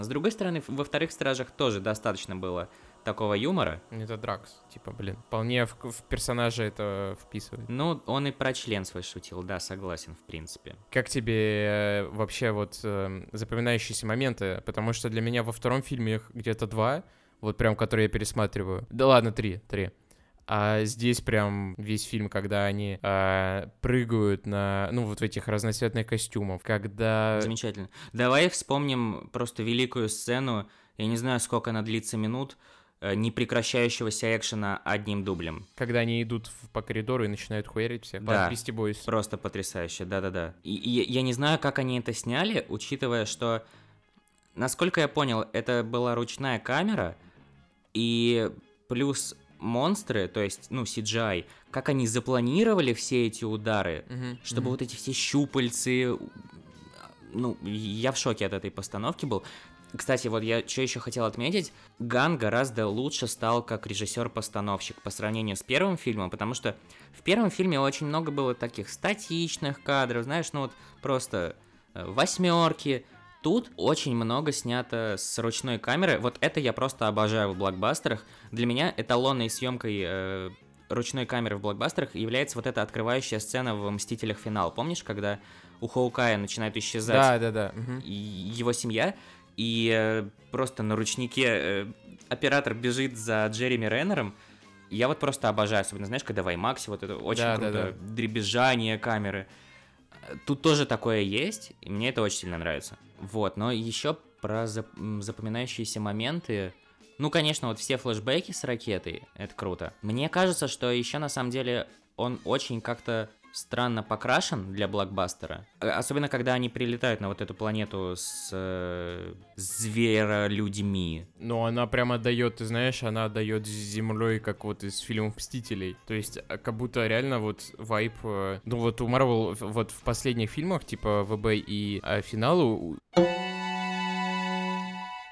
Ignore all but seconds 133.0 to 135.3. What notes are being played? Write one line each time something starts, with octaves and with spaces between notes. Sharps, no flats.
F3 F#3 F#5 A5 B5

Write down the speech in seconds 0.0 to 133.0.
С другой стороны, во вторых «Стражах» тоже достаточно было такого юмора. Это Дракс, типа, блин. Вполне в, в персонажа это вписывает. Ну, он и про член свой шутил, да, согласен, в принципе. Как тебе э, вообще вот э, запоминающиеся моменты? Потому что для меня во втором фильме их где-то два, вот прям, которые я пересматриваю. Да ладно, три, три. А здесь прям весь фильм, когда они э, прыгают на, ну, вот в этих разноцветных костюмах, когда... Замечательно. Давай вспомним просто великую сцену, я не знаю, сколько она длится минут, непрекращающегося экшена одним дублем. Когда они идут в- по коридору и начинают хуярить всех. Да. Beastie Boys. Просто потрясающе, да-да-да. И, и я не знаю, как они это сняли, учитывая, что, насколько я понял, это была ручная камера, и плюс монстры, то есть, ну, CGI, как они запланировали все эти удары, Мгм, чтобы мгм. вот эти все щупальцы... Ну, я в шоке от этой постановки был. Кстати, вот я что еще хотел отметить, Ган гораздо лучше стал как режиссер-постановщик по сравнению с первым фильмом, потому что в первом фильме очень много было таких статичных кадров, знаешь, ну вот просто восьмерки. Тут очень много снято с ручной камеры. Вот это я просто обожаю в блокбастерах. Для меня эталонной съемкой э, ручной камеры в блокбастерах является вот эта открывающая сцена в «Мстителях. Финал». Помнишь, когда у Хоукая начинает исчезать Да, да, да. и его семья, и э, просто на ручнике э, оператор бежит за Джереми Реннером. Я вот просто обожаю, особенно, знаешь, когда в IMAX вот это очень Да, да, круто, дребезжание камеры. Тут тоже такое есть, и мне это очень сильно нравится. Вот, но еще про зап- запоминающиеся моменты. Ну, конечно, вот все флешбеки с ракетой, это круто. Мне кажется, что еще на самом деле он очень как-то странно покрашен для блокбастера. Э, Особенно, когда они прилетают на вот эту планету с э, зверолюдьми. Но она прям отдает, ты знаешь, она отдает землей, как вот из фильмов Мстителей. То есть, а, как будто реально вот вайп. э, Ну вот у Марвел вот в последних фильмах, типа ВБ и а, финалу, у,